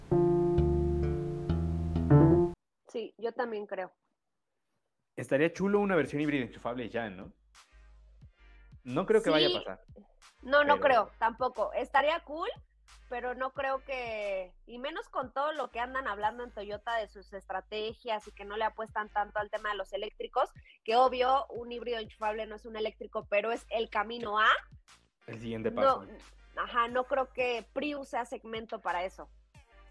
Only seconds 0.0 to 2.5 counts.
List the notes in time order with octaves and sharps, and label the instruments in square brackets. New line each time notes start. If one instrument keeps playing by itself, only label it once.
[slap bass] D3 [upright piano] F3
[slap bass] D2
D3
E2
E2
[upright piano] D3
E3
F3